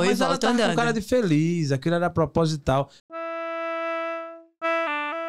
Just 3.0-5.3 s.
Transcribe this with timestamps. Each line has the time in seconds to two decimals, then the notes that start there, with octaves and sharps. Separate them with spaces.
3.13 E4
4.63 E4
4.87 D4
5.12 E4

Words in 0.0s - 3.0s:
Vou e mas ela tava com andando. cara de feliz, aquilo era proposital.